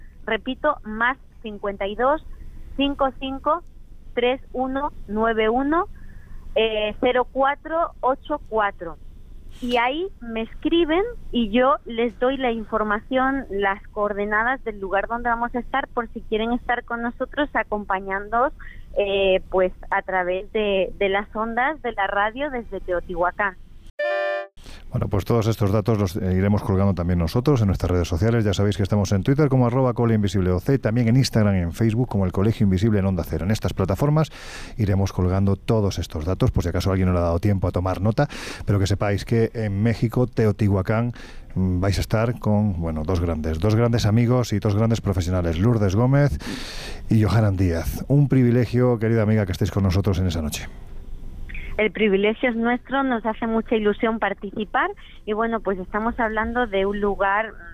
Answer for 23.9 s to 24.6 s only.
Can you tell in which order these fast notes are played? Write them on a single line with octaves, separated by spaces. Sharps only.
D5 F4 G4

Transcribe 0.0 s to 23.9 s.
Repito, más 52 55 3191 eh, 0484 y ahí me escriben y yo les doy la información, las coordenadas del lugar donde vamos a estar por si quieren estar con nosotros acompañándonos eh, pues a través de las ondas de la radio desde Teotihuacán.